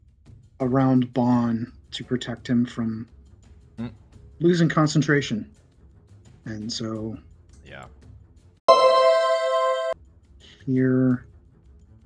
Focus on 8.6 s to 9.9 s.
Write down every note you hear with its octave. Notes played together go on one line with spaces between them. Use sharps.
C5 E5 C6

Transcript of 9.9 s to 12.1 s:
here,